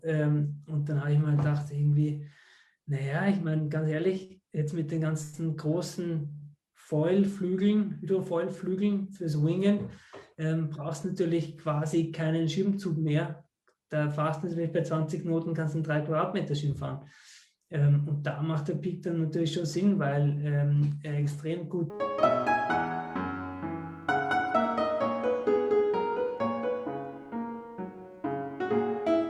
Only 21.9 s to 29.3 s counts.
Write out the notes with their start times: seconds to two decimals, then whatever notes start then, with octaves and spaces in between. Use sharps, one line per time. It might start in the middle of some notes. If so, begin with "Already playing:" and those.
Already playing: G#3
22.00 C#5
22.18 D#5
22.23 B2 E5
22.47 G#5
22.69 E2 F#5
23.16 F#2
23.62 E3
24.08 C#3 F#5
24.31 F#5
24.54 A#3 E5
24.78 D#5
25.00 A#2 C#5
25.23 B4
25.47 B3 G#4
25.71 G#4
25.93 F#3 A#4
26.16 B4
26.40 A#2 C#5
26.63 B4
26.86 C#3
27.32 A#3
27.78 F#3
28.24 C#3
28.60 F#4
28.70 A#2 G#4
29.06 E4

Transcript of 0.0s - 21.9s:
Ähm, und dann habe ich mal gedacht, irgendwie, naja, ich meine, ganz ehrlich, jetzt mit den ganzen großen Foilflügeln, Hydrofoilflügeln fürs Wingen, ähm, brauchst du natürlich quasi keinen Schirmzug mehr. Da fährst du natürlich bei 20 Knoten, kannst du einen 3 Quadratmeter Schirm fahren. Ähm, und da macht der Pick dann natürlich schon Sinn, weil ähm, er extrem gut